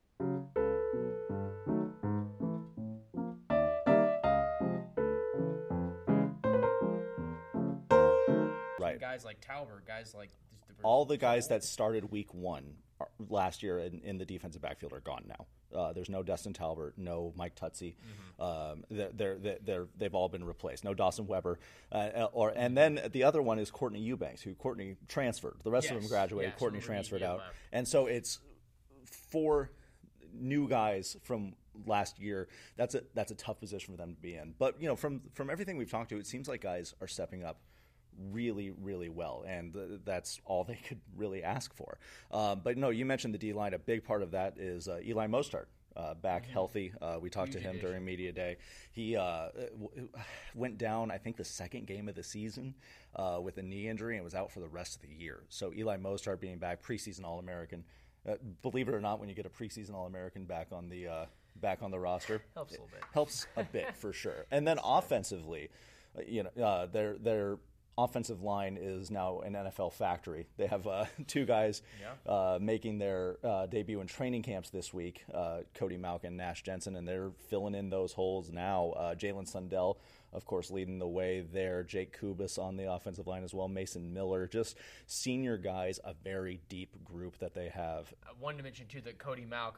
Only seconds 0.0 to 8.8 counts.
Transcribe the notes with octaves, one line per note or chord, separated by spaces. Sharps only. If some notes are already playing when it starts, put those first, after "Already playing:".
C#3 F#3
C#2 A4 B4
B2 F#3
G2
D#3 F#3 A3
G#2
E3 A3
A2
F3 A#3
D#2 D5 E5
D#3 G3 A#3 D5 E5
C#2 D#5 F5
C3 F3 G#3
D2 A4 B4
C#3 E3
F2
C#3 E3 G#3
A2 C5
B4
A#4 C5
F3 G#3
E2
C#3 F3 A3
D#2 A#4 C5
D#3 F#3 A3